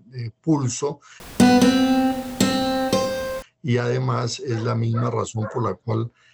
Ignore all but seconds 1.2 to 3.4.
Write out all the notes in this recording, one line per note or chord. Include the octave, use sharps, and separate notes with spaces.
B3
C4
C4
C5